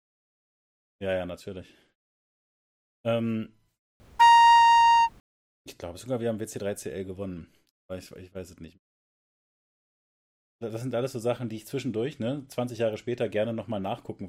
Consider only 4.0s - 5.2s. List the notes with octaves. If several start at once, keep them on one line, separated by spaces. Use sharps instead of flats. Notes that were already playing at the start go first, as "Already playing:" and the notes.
A#5